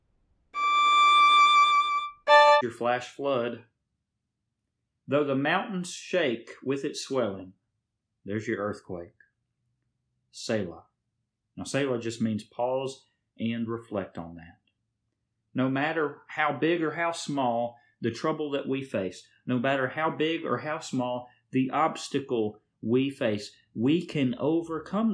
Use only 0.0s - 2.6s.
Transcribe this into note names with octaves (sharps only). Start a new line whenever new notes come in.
D6
D5 A5